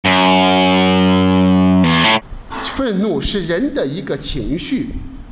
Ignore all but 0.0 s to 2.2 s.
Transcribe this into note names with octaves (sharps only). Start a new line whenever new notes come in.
F#2
E2
A2